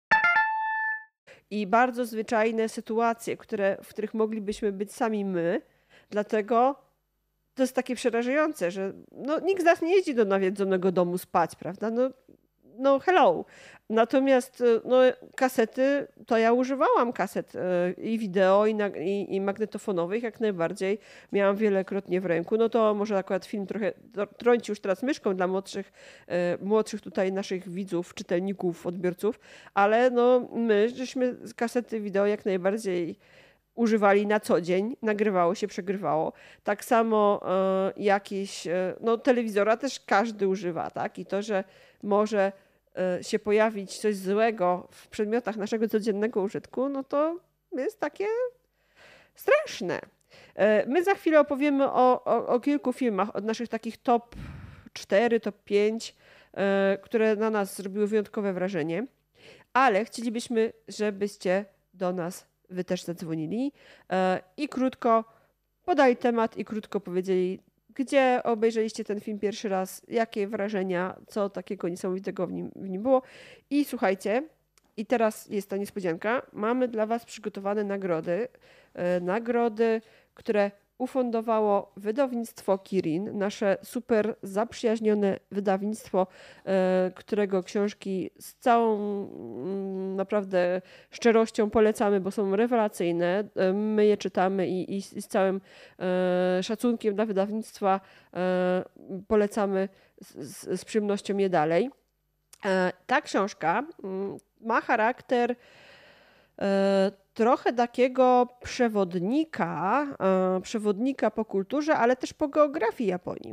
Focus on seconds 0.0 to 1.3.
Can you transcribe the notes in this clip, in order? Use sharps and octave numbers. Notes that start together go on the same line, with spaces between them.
A5
F5
A5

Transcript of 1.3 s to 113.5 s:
i bardzo zwyczajne sytuacje, które, w których moglibyśmy być sami my. Dlatego to jest takie przerażające, że no, nikt z nas nie jeździ do nawiedzonego domu spać, prawda? No, no hello. Natomiast e, no, kasety, to ja używałam kaset e, i wideo, i, na, i, i, magnetofonowych jak najbardziej. Miałam wielokrotnie w ręku. No to może akurat film trochę trąci już teraz myszką dla młodszych, e, młodszych tutaj naszych widzów, czytelników, odbiorców, ale no my żeśmy kasety wideo jak najbardziej używali na co dzień, nagrywało się, przegrywało. Tak samo e, jakieś, e, no telewizora też każdy używa, tak? I to, że może się pojawić coś złego w przedmiotach naszego codziennego użytku, no to jest takie straszne. E, my za chwilę opowiemy o, o, o, kilku filmach od naszych takich top 4, top 5, e, które na nas zrobiły wyjątkowe wrażenie, ale chcielibyśmy, żebyście do nas wy też zadzwonili e, i krótko podali temat i krótko powiedzieli, gdzie obejrzeliście ten film pierwszy raz, jakie wrażenia, co takiego niesamowitego w nim, w nim było. I słuchajcie, i teraz jest ta niespodzianka. Mamy dla Was przygotowane nagrody. E, nagrody, które ufundowało wydawnictwo Kirin, nasze super zaprzyjaźnione wydawnictwo, e, którego książki z całą mm, naprawdę szczerością polecamy, bo są rewelacyjne. E, my je czytamy i, i z całym e, szacunkiem dla wydawnictwa polecamy z, z przyjemnością je dalej. Ta książka mm, ma charakter trochę takiego przewodnika, e, przewodnika po kulturze, ale też po geografii Japonii.